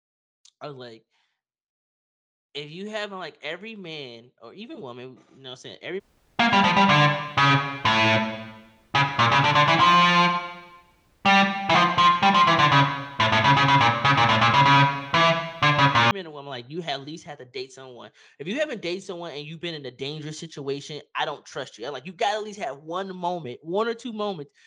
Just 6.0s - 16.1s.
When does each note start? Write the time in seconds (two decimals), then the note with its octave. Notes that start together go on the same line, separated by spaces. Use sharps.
6.40 A#3
6.53 G3
6.64 F3
6.77 G3
6.89 D3
7.38 C#3
7.85 A2
8.95 C#3
9.19 A#2
9.32 C#3
9.44 D3
9.55 D3
9.68 E3
9.80 F3
11.26 G3
11.70 E3
11.74 F3
11.98 F3
12.23 G3
12.34 F3
12.47 E3
12.59 D3
12.72 C#3
13.20 A2
13.32 A2
13.44 C#3
13.57 C#3
13.68 C#3
13.81 A#2
14.05 C#3
14.17 A#2
14.29 A2
14.41 A#2
14.54 C#3
14.66 C#3
15.14 E3
15.63 D3
15.79 C#3
15.95 A#2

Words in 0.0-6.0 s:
I was like, if you haven't like every man or even woman, you know, what I'm saying every